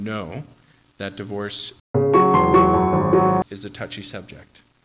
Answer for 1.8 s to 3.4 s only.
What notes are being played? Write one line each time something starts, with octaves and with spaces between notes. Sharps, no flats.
C#3
F#3 C#6
E1 C6
F#3 C#6
F#2
G#1
F#3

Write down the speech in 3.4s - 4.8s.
is a touchy subject.